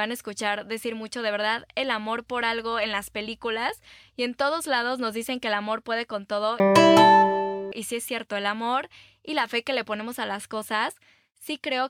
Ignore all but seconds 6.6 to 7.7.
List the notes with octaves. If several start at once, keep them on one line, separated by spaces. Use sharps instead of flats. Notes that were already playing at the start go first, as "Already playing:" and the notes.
Already playing: G3
E4
A4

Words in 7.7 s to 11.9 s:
y si es cierto, el amor y la fe que le ponemos a las cosas, sí creo